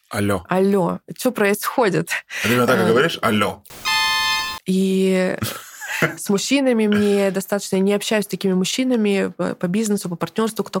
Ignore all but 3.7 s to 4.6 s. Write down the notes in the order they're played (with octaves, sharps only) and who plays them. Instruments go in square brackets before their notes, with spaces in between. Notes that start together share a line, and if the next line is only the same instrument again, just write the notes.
[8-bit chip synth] A5 C6 D#6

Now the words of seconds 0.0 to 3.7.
Алло. Алло. Что происходит? А ты так и говоришь? Алло.